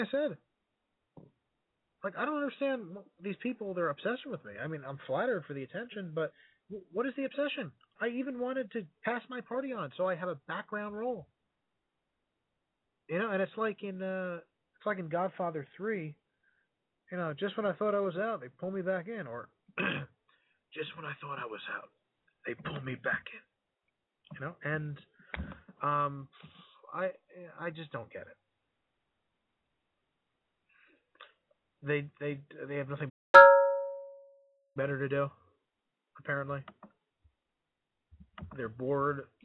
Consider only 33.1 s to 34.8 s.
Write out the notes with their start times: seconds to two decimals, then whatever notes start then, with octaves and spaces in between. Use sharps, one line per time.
33.34 C#5 A#5 E6 F6 G#6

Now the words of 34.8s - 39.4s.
better to do, apparently. They're bored.